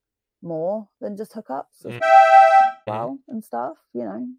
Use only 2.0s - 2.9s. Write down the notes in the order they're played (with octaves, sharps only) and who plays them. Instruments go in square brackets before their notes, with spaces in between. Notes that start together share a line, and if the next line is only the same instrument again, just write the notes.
[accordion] E5 G5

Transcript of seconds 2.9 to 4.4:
well and stuff, you know.